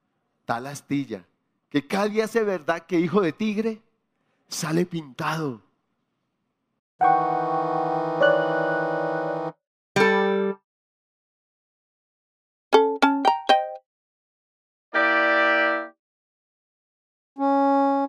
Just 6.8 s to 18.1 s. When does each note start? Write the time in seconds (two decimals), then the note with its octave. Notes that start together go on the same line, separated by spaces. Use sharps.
7.01 D#3 E3 F#5 G5 C#6
8.21 C#5 D5 F#6
9.96 G3 A4
12.73 C#4 A4
13.02 C#4 A5
13.25 G5 A#5
13.49 C5 D#5 G5
14.94 A#3 E4 G4 D5
17.38 C#4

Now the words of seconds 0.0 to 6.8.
tal astilla. Que cada día sea verdad que hijo de tigre sale pintado